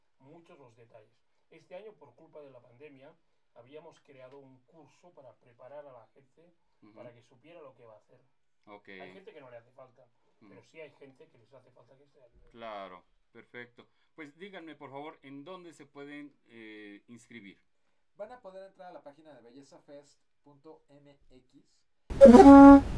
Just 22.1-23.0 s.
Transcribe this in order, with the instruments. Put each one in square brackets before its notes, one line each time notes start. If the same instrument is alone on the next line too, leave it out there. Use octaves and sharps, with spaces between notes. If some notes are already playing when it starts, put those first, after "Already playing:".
[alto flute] C#5
A#3
B3
G4
C#4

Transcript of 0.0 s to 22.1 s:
muchos los detalles. Este año, por culpa de la pandemia, habíamos creado un curso para preparar a la gente para que supiera lo que va a hacer. Hay gente que no le hace falta, pero sí hay gente que les hace falta que esté Claro, perfecto. Pues díganme, por favor, ¿en dónde se pueden eh, inscribir? Van a poder entrar a la página de bellezafest.mx